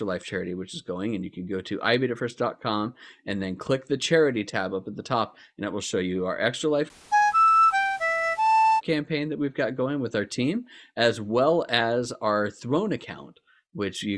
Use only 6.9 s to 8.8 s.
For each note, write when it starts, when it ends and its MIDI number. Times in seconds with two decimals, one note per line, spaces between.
7.11 7.31 80
7.33 7.69 88
7.71 7.95 79
7.99 8.35 76
8.37 8.79 81